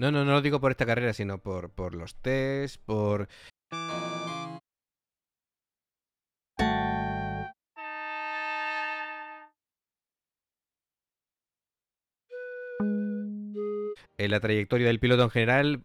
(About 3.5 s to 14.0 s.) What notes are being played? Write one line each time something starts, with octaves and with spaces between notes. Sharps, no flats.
E3 D6
F2 A#2 D#3
C#3 C6
G#1 G3 A3 F#4 G5 A5
D#4 A5
B4
G#3
G#4